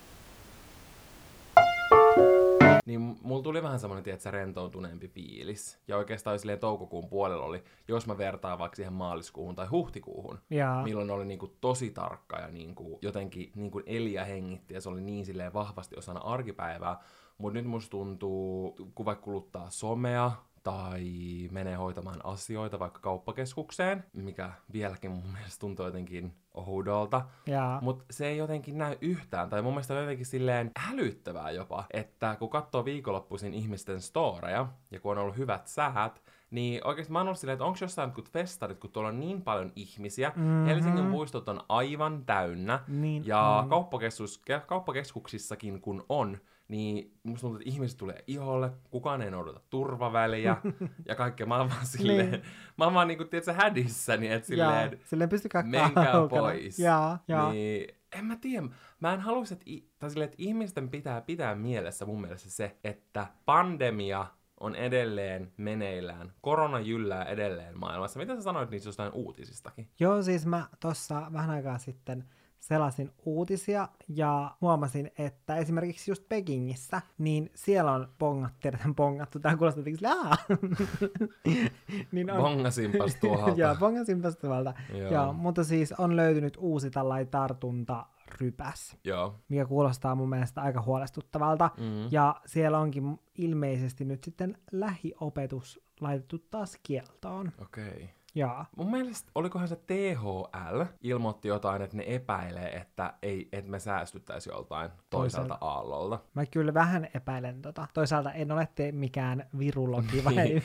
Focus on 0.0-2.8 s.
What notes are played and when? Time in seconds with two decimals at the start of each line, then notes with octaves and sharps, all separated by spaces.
1.57 F5
1.91 A4 C#6 D6
2.17 F#4 C#5 D#5
2.61 G#2 D3 E5 F#6 C7